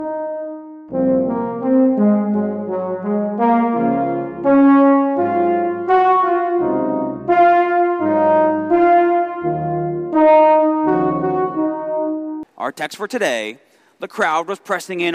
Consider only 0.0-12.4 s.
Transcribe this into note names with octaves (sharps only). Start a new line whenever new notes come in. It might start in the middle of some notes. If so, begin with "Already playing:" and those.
Already playing: D#4
C2 A#2 F3 C4
A#3
C4
G#3
G#2 F#3 G#3
F#3
G#3
A#3
C#2 C#3 F3 F4
C#4
G#2 F#3 F4
F#4
F4
C#2 C3 F#3 D#4
F4
G#2 F#3 D#4
F4
D#2 D#3 F#3 F4
D#4
D#2 C#3 F3 F#4
F#4
D#4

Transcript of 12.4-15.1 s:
our text for today. The crowd was pressing in